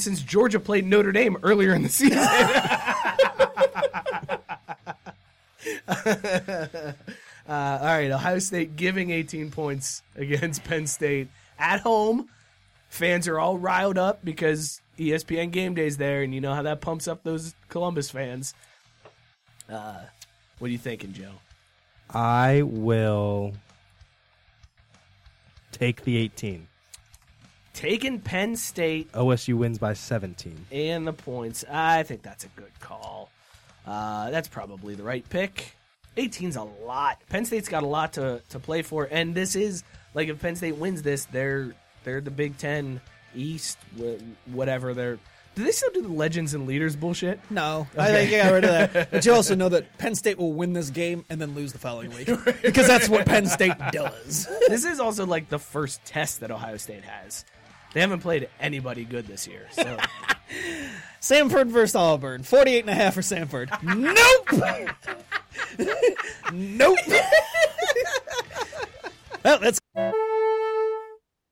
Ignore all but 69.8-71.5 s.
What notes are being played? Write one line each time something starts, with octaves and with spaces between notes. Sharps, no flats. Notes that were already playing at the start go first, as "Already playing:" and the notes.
A#2 G3 C#5 E5
A4